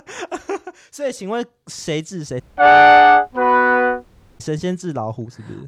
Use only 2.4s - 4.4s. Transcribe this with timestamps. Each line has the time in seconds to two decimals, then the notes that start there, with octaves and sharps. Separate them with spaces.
2.59 D4 G#4 D5 F#5
3.35 B3 F#4 B4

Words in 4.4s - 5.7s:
神仙治老虎是不是？